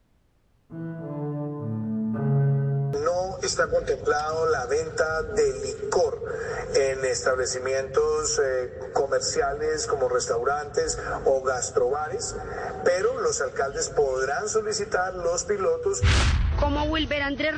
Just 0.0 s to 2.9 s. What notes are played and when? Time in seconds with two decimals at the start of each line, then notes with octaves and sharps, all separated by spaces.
0.71 E3
1.02 D3
1.58 A2
2.13 C#3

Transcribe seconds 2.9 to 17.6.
No está contemplado la venta de licor en establecimientos eh, comerciales como restaurantes o gastrobares, pero los alcaldes podrán solicitar los pilotos. Como Wilber Andrés